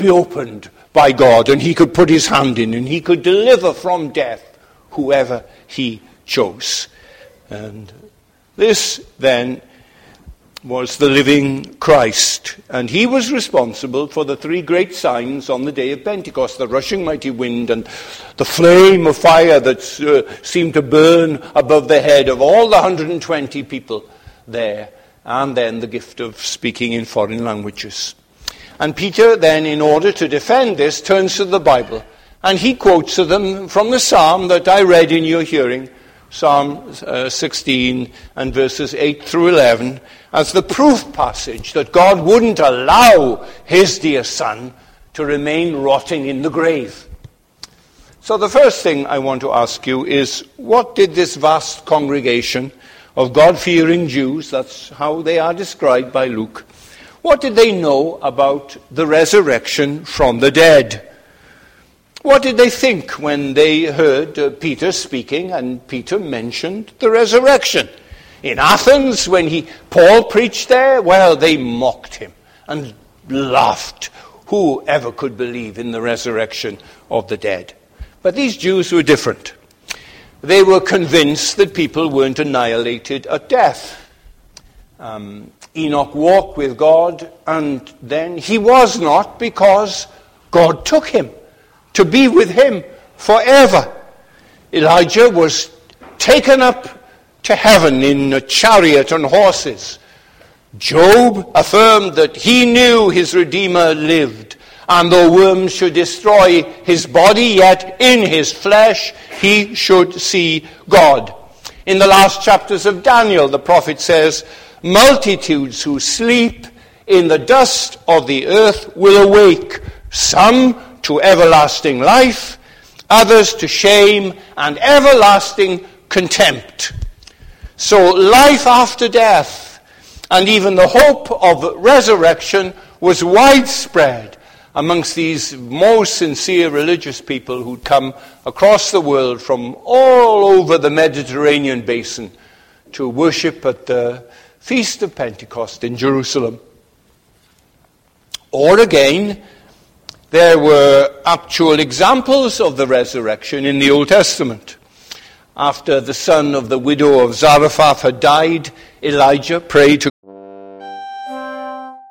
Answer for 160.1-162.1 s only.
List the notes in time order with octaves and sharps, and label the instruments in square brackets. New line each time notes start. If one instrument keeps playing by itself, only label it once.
[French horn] G2
[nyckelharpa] G5
[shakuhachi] C4 [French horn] D5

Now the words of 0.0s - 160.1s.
be opened by God, and he could put his hand in, and he could deliver from death whoever he chose. And this then was the living Christ. And he was responsible for the three great signs on the day of Pentecost the rushing mighty wind and the flame of fire that uh, seemed to burn above the head of all the 120 people there, and then the gift of speaking in foreign languages. And Peter, then, in order to defend this, turns to the Bible and he quotes to them from the psalm that I read in your hearing Psalm uh, 16 and verses 8 through 11 as the proof passage that God wouldn't allow his dear son to remain rotting in the grave. So the first thing I want to ask you is what did this vast congregation of God fearing Jews, that's how they are described by Luke, what did they know about the resurrection from the dead? What did they think when they heard uh, Peter speaking and Peter mentioned the resurrection? In Athens, when he, Paul preached there, well, they mocked him and laughed. Who ever could believe in the resurrection of the dead? But these Jews were different. They were convinced that people weren't annihilated at death. um, Enoch walked with God, and then he was not because God took him to be with him forever. Elijah was taken up to heaven in a chariot and horses. Job affirmed that he knew his Redeemer lived, and though worms should destroy his body, yet in his flesh he should see God. In the last chapters of Daniel, the prophet says, Multitudes who sleep in the dust of the earth will awake, some to everlasting life, others to shame and everlasting contempt. So life after death and even the hope of resurrection was widespread amongst these most sincere religious people who'd come across the world from all over the Mediterranean basin to worship at the Feast of Pentecost in Jerusalem. Or again, there were actual examples of the resurrection in the Old Testament. After the son of the widow of Zarephath had died, Elijah prayed to